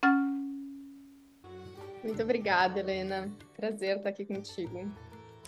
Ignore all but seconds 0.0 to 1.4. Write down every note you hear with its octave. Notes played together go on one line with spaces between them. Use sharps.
C#4 F#5 F6 A6